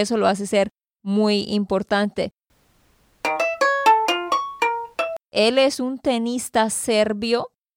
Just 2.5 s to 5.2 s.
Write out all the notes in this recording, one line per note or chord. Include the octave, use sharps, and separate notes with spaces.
D#3
E5
C#5
A4
F4
C#6
A#4
E5